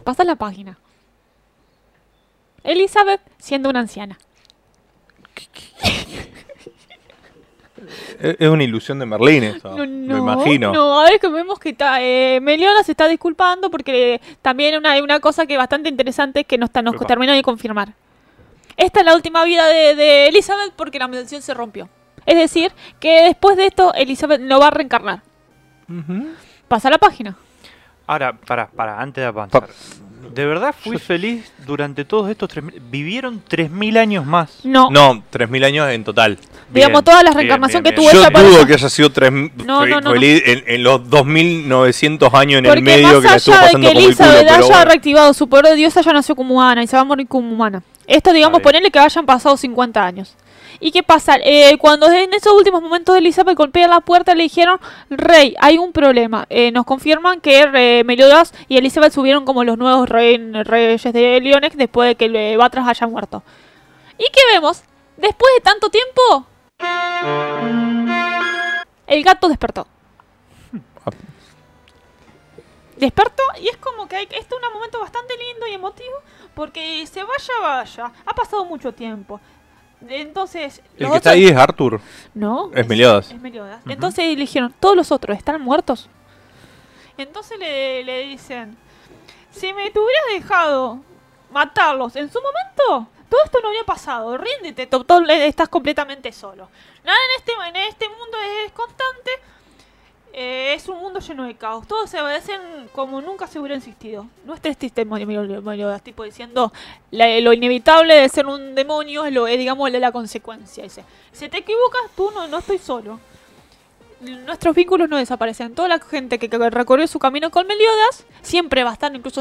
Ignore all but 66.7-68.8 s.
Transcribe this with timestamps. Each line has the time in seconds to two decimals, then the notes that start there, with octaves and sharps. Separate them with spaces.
66.80 F4
67.25 D3
67.58 A#3
68.07 F4
68.43 G#6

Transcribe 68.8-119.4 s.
el gato despertó. Despertó y es como que hay, este es un momento bastante lindo y emotivo porque se vaya, vaya. Ha pasado mucho tiempo. Entonces, El los que está otros- ahí es Arthur. no. Es Meliodas. Es Meliodas. Entonces le dijeron, todos los otros están muertos. Entonces le, le dicen, si me te hubieras dejado matarlos en su momento, todo esto no habría pasado. Ríndete, estás completamente solo. Nada en este, en este mundo es constante. Eh, es un mundo lleno de caos. Todos se obedecen como nunca se hubiera existido. No estés triste, Mel- Mel- Meliodas, tipo diciendo lo inevitable de ser un demonio es, lo, es digamos, la, la consecuencia. Dice, si te equivocas, tú no, no estoy solo. Nuestros vínculos no desaparecen. Toda la gente que, que recorrió su camino con Meliodas siempre va a estar, incluso